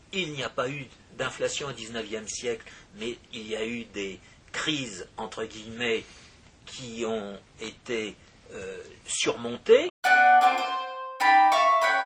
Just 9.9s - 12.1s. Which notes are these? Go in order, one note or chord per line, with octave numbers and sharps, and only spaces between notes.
B3 D4 F#5 F#6
A#3 C4 F4 C5
C5
D#4 G4 A5 B5
E5 F5 C#6
C#5 F#5 G5 B5